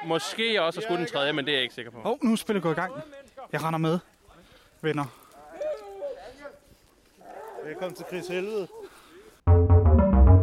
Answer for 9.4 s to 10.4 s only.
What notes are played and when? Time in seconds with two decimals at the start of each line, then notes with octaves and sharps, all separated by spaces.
9.47 F2
9.70 F2
9.85 D#2
9.98 G3
10.13 C2
10.27 F#2